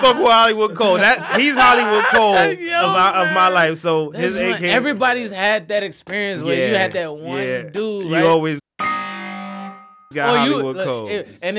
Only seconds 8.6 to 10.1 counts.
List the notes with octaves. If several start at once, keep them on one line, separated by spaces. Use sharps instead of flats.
G3 A#5 D#6 C7